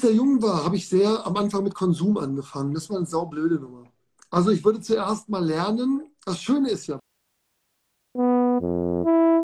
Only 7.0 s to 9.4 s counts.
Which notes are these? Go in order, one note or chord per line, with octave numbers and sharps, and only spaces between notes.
B3
F2
E4